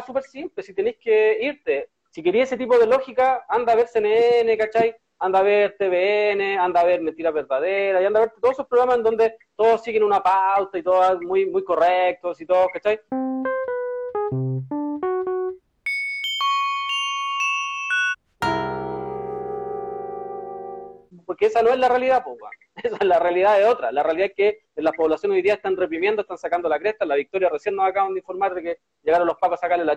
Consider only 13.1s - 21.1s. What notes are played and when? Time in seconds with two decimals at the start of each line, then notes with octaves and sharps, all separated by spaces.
13.12 C4
13.45 C5
13.68 B4
14.15 G#4
14.32 C3
14.71 D4
15.03 F#4
15.27 F#4
15.86 C#7
16.24 G7
16.41 C#6
16.89 F7
17.40 E7
17.90 F#6
18.42 C2 F#3 A#3 E4 G4 G#4 A#4